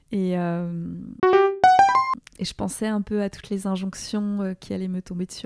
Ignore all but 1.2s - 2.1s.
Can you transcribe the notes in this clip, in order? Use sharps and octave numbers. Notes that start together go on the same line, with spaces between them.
F#4
G4
F#5
G5
B5
C6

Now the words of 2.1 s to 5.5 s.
et, je pensais un peu à toutes les injonctions euh, qui allaient me tomber dessus